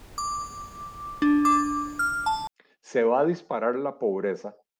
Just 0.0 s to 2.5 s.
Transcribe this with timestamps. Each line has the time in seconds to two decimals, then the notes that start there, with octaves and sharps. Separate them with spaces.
0.18 D6
1.22 D4
1.45 D6
1.99 F6
2.26 A5